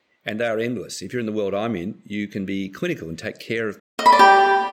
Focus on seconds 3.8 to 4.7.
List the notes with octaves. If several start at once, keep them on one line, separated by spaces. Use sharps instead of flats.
D#5
B5
D5
G4